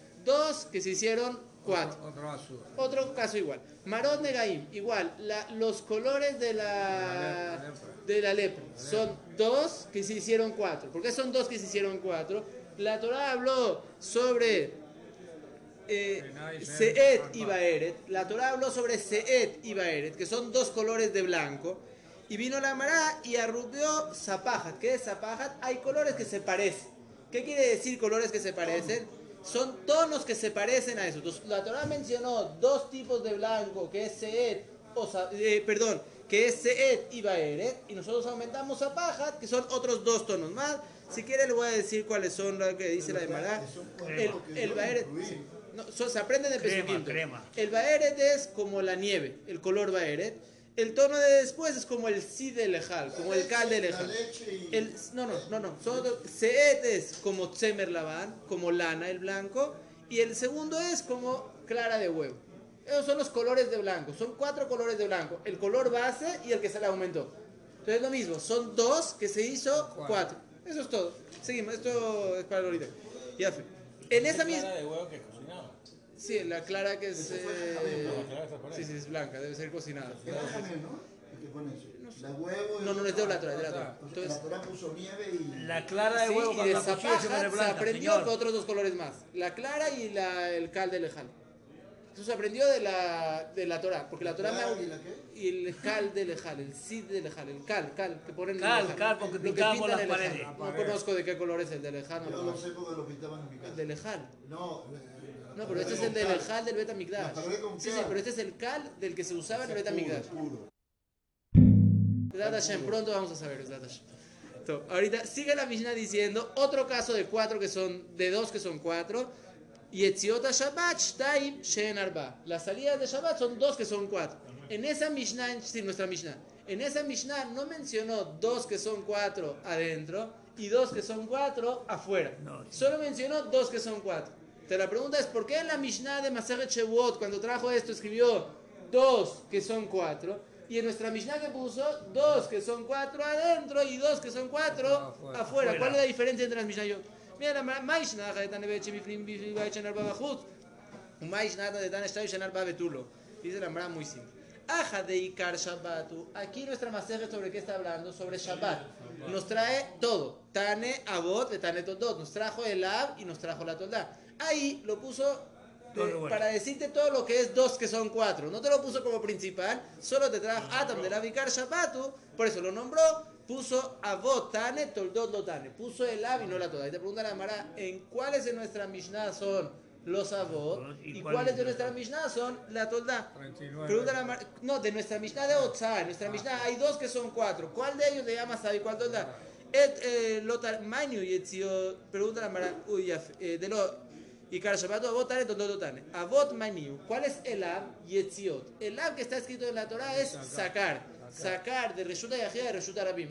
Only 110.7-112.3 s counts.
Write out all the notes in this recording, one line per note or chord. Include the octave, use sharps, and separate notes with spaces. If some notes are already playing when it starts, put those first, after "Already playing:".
G#2 E3 G3 B3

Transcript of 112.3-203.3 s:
Betamigdash. pronto vamos a saber. Ahorita sigue la Mishnah diciendo otro caso de cuatro que son, de dos que son cuatro. Yetziot Shabbat, Shtaim, Shen Arba. Las salidas de Shabbat son dos que son cuatro. En esa Mishnah, en sí, nuestra Mishnah, en esa Mishnah no mencionó dos que son cuatro adentro y dos que son cuatro afuera. Solo mencionó dos que son cuatro. La pregunta es, ¿por qué en la Mishnah de Maseret Shewot, cuando trajo esto, escribió dos que son cuatro? Y en nuestra Mishnah que puso dos que son cuatro adentro y dos que son cuatro afuera. Afuera. ¿Cuál es la diferencia entre las? Mira, la Mishnah Shemiflim Bishvivay Shenar Babachut. Mishnah. Dice la Mara muy simple. Aja de Ikar Shabbatu. Aquí nuestra masaje sobre qué está hablando, sobre Shabbat. Nos trae todo. Tane Abot de Tane Todot. Nos trajo el Ab y nos trajo la Tolda. Ahí lo puso de- Todo bueno. para decirte todo lo que es dos que son cuatro. No te lo puso como principal, solo te trajo Atam de la Vikar Shabbatu. Por eso lo nombró. Puso Abot Tane Toldot Lotane. Puso el Ab y no la Tolda. Y te pregunta la Mara, ¿en cuáles de nuestra Mishnah son los Abot? ¿Y ¿Y cuáles de nuestra Mishnah son la Tolda? 39. Pregunta la no, de nuestra Mishnah de Otzá. En nuestra Mishnah hay dos que son cuatro. ¿Cuál de ellos le llama Sabi? ¿Cuál Tolda? Et eh, Lotar Mainu Yetzio. Pregunta la Mara, uy, eh, de lo. Y Shabbat Avot Tane Toldot Tane. Avot Maniu. ¿Cuál es el Ab? Yetziot. El Ab que está escrito en la Torah es sacar. Sacar de Reshuta Yahid a Reshuta Rabim.